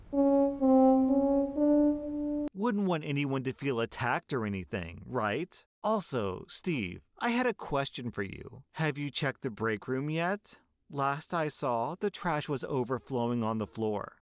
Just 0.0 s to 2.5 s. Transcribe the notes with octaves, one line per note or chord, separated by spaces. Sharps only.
C#4
C4
C#4
D4
D4